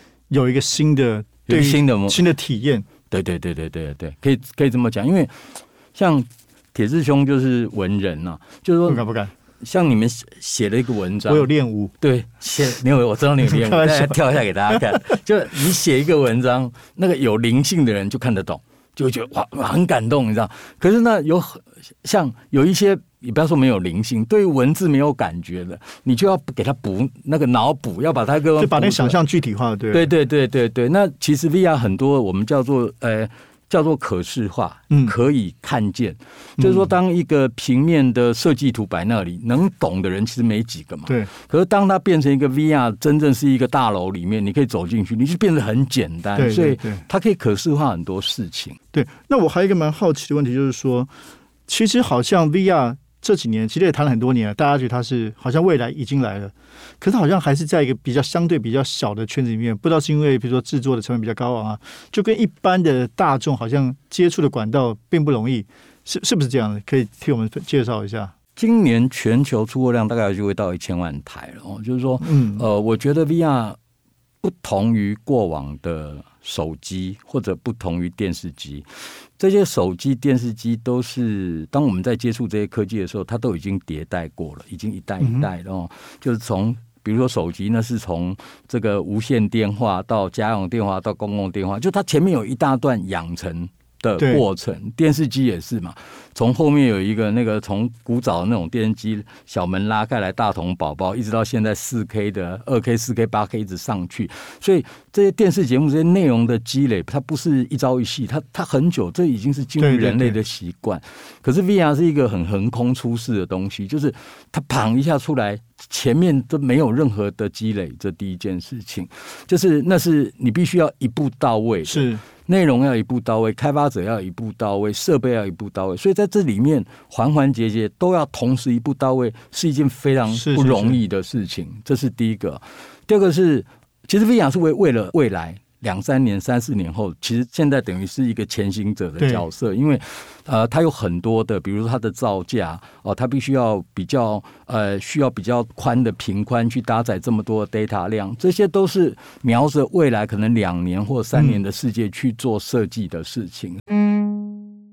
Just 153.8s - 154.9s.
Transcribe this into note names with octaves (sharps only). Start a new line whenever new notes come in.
G#3